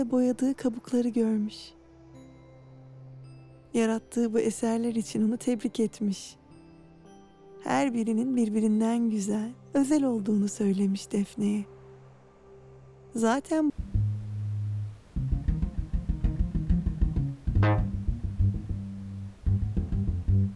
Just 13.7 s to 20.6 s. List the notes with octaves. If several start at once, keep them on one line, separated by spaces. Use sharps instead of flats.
G2
G#2
C3
C#3
D#3
F3
D#3
F3
D#3
D#3
F3
D#3
F3
D#3
D#3
C#3
A#2
G2
G#2
G2
G2
A#2
G2
G2
G#2
G2
G2
G#2
F2
G2
F2
G2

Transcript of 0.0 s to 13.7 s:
ve boyadığı kabukları görmüş. Yarattığı bu eserler için onu tebrik etmiş. Her birinin birbirinden güzel, özel olduğunu söylemiş Defne'ye. Zaten